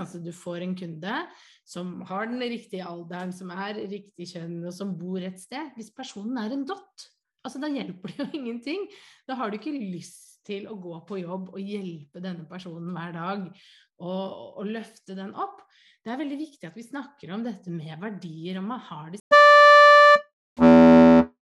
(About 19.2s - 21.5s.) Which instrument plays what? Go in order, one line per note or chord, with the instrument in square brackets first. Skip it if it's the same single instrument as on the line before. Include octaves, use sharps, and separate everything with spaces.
[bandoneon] D5
E2